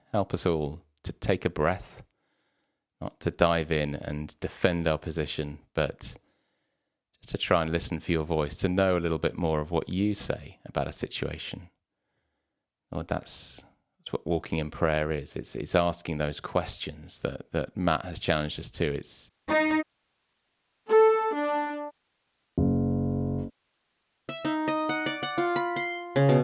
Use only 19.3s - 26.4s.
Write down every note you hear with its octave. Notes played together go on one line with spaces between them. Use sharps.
D#4
A4
D4
F#1
E5
D#4
D#5
F#5
D5
F#5
F4
B5
C6
C#3
B2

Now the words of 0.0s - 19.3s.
help us all to take a breath, not to dive in and defend our position, but just to try and listen for your voice, to know a little bit more of what you say about a situation. Lord, that's that's what walking in prayer is. It's it's asking those questions that, that Matt has challenged us to. It's